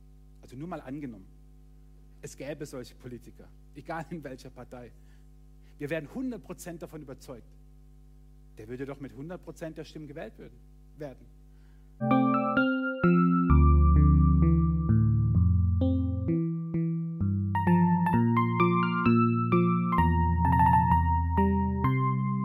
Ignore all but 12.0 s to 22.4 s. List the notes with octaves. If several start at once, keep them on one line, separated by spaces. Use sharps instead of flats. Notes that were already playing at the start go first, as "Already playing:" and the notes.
Already playing: C3 A3 D5 G5
C4 D6
E6
C4 F6
F3 E6
D2 D6
D3
E3
A2
F2
C4
E3
E3
G2
A#5
F3 A5
A5
A#2 A#5
C6
F3 D6
F6
A#2 E6
F3 D6
C6
E2 A#5
C3 A5
A#5
A5
A#5
A5
E2 A#5
G3 A#5
C3 C6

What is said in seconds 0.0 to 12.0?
Also nur mal angenommen. Es gäbe solche Politiker egal in welcher Partei. Wir werden 100% davon überzeugt. Der würde doch mit 100% der Stimmen gewählt werden.